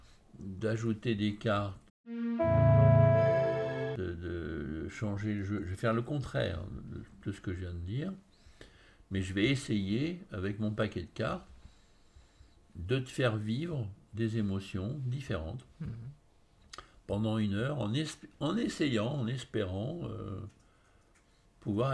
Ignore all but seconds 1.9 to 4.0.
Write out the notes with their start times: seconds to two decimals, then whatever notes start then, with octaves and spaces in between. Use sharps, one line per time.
2.04 A#3
2.40 E2 A2 C#3 E4
3.09 C3 A4 G#6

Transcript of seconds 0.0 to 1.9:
d'ajouter des cartes,